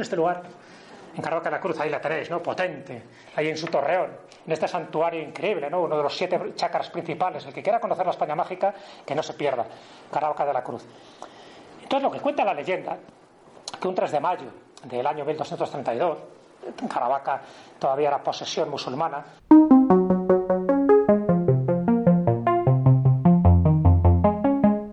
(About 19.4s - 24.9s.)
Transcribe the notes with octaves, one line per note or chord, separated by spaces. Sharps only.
D#4
C4
F#3
F#3
F#3
F#3
C#4
G#4
G#3
F3
C3
F3
A#3
F3
A#2
F4
C3
C3
C3
F3
F2
D#3
F2
F2
G#3
C#4
G#3